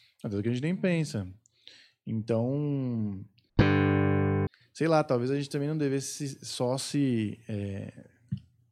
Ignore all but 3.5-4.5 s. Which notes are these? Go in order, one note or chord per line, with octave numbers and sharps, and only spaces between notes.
G2 D3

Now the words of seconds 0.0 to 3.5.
até que a gente nem pensa. Então,